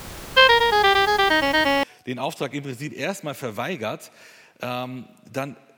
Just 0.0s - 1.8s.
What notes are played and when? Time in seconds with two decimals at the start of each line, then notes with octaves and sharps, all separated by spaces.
0.37 C5
0.49 A#4
0.60 A#4
0.72 G#4
0.84 G4
0.95 G4
1.07 G#4
1.18 G4
1.30 D#4
1.42 C#4
1.53 D#4
1.65 C#4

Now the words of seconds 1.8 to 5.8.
den Auftrag im Prinzip erstmal verweigert, ähm, dann